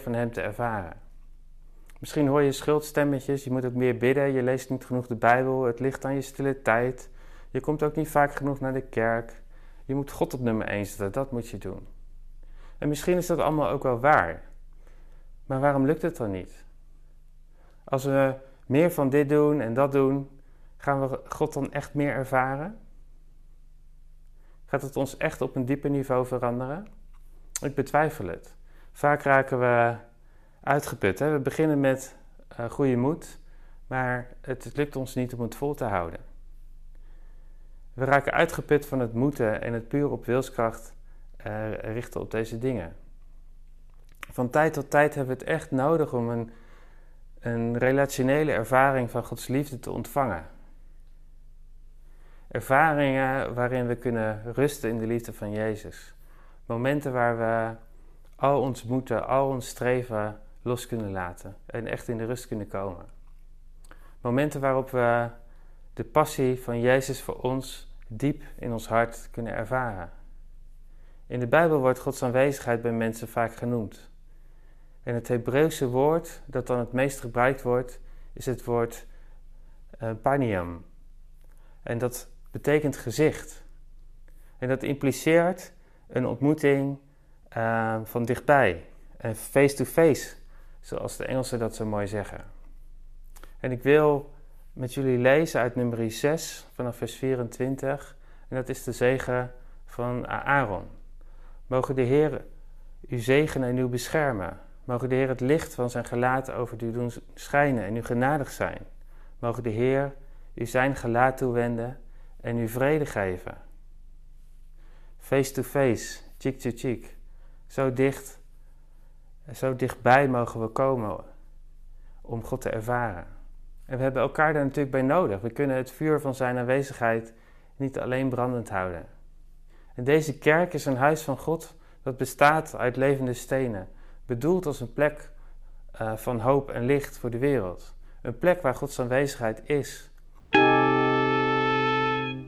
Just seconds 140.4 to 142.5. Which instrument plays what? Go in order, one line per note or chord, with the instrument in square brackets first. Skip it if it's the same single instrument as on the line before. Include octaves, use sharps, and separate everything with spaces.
[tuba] C3 [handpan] D#4 G4 [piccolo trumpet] A4 [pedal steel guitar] G#5